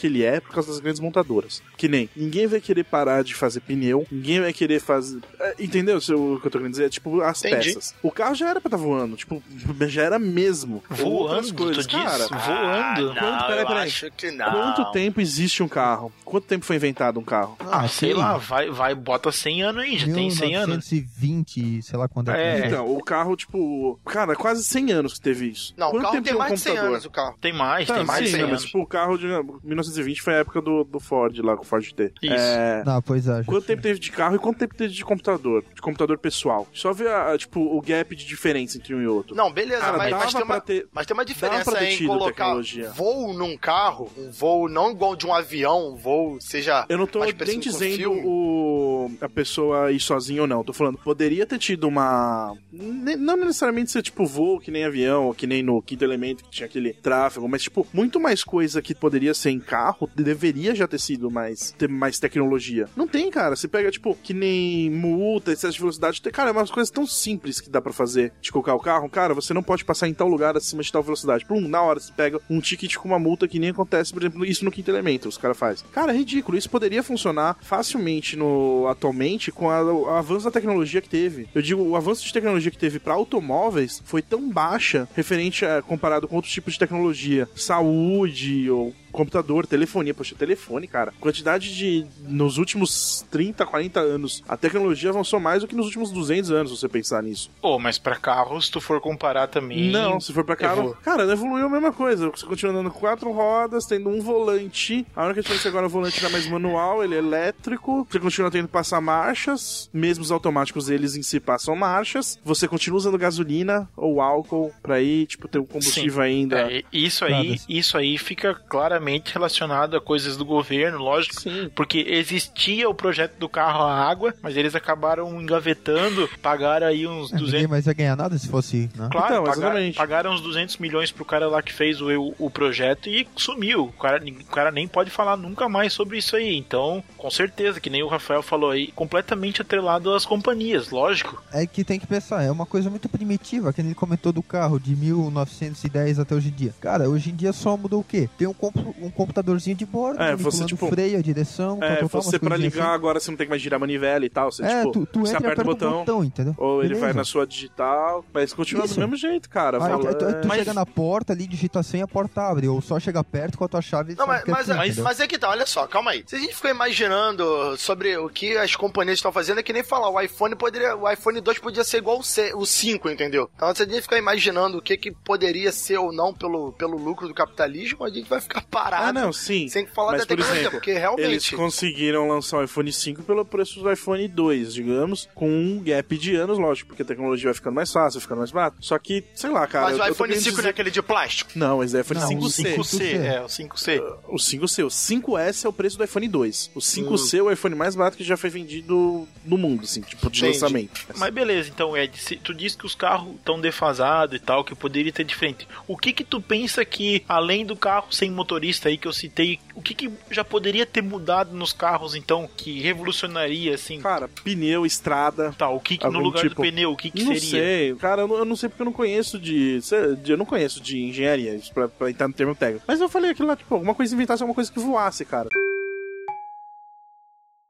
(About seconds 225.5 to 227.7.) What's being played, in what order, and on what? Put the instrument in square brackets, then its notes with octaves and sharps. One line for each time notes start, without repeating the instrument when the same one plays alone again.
[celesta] G4 G6 D7
G#5